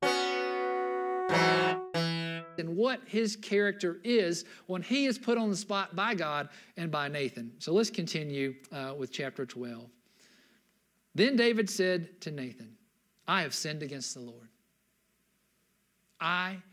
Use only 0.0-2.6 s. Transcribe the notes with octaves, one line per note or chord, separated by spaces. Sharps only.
B3 C#4 F#4
G#2 E3 F#3
E3